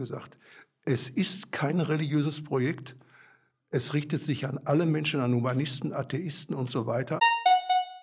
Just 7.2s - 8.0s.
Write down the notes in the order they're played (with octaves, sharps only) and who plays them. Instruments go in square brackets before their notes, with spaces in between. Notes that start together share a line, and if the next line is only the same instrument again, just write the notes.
[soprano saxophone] A#5
F#5
F#5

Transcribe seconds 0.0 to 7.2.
gesagt, es ist kein religiöses Projekt. Es richtet sich an alle Menschen, an Humanisten, Atheisten und so weiter.